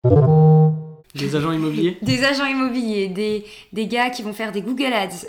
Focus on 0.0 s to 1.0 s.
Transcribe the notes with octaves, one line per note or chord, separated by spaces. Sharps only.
B2
G2
D3
C3
D#3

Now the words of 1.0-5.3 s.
Des agents immobiliers Des agents immobiliers, des, des gars qui vont faire des Google Ads,